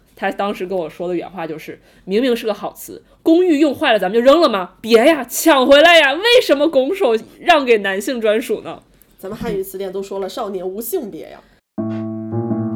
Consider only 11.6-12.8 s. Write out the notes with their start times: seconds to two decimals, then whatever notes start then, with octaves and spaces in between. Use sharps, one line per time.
11.78 A2
12.32 A#2
12.50 A2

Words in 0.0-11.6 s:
他当时跟我说的原话就是：“明明是个好词，公寓用坏了咱们就扔了吗？别呀，抢回来呀！为什么拱手让给男性专属呢？”咱们汉语词典都说了“少年无性别”呀。